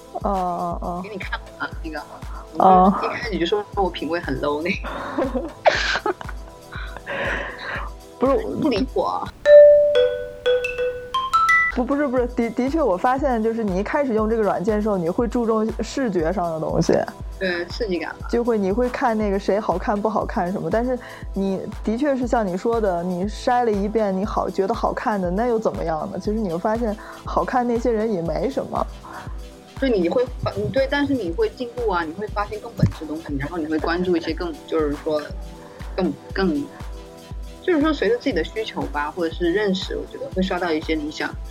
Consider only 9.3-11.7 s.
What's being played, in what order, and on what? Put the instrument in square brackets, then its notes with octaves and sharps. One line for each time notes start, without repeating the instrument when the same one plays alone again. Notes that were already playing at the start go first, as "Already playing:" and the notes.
[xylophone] D5
B4
B4
E7
B4
C6
E6
B6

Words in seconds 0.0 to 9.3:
哦哦哦给你看啊那个，哦一开始就说我品味很 low 那个，不是不理我。